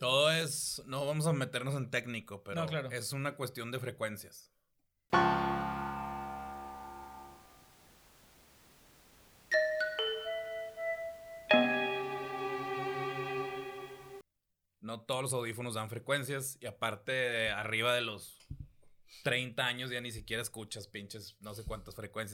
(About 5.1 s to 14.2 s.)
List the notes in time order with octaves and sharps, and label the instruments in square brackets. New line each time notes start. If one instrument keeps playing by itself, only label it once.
[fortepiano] C#2 F3 A5 C#6 F#6
[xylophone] D#5 A6 A#6
F#6
A4
[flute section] E5
E5
[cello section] C#3 G4 [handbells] B3 D#5 [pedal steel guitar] G#5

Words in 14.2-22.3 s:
No todos los audífonos dan frecuencias. Y aparte, arriba de los 30 años ya ni siquiera escuchas pinches no sé cuántas frecuencias.